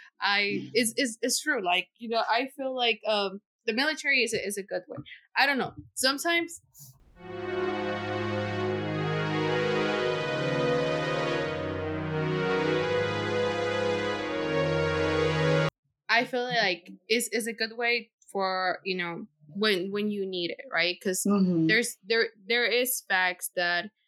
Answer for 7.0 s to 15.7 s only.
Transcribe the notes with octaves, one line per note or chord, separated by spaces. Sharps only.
G#2 F3 F#4
G#2 D#3 G#4
F#4 A#4
G#4 B4
B4 D#5
D#2 C#3 F3
B4 D#5
A#4 C#5
F#2 D#3
F#4 A#4
G#4 B4
G#2 F3
F2 D#3 A#4 C#5
G#4 B4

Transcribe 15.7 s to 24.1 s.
I feel like is is a good way for you know when when you need it right? Because mm-hmm. there's there there is facts that